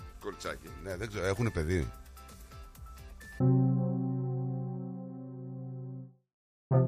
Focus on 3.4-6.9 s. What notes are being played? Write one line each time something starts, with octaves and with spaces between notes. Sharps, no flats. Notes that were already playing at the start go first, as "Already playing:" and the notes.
Already playing: C3 F#3 C4
C3 F3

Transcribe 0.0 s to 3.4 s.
κοριτσάκι. Ναι, δεν ξέρω, έχουν παιδί.